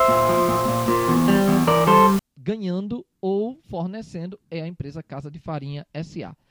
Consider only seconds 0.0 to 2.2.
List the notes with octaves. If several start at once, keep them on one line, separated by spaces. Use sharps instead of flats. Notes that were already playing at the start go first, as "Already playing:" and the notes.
Already playing: C5 E5
A#2
F3
A#2
A#2
A#2
E2
G3
E2
E3 A#4 D5
G3 A4 C5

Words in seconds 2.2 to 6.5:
ganhando ou fornecendo é a empresa Casa de Farinha SA.